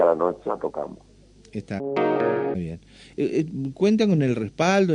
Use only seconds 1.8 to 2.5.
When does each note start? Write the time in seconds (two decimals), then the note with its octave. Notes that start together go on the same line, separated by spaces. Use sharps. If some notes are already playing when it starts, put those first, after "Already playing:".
Already playing: C#3
1.96 F#3 A#3 D#4
2.20 A#2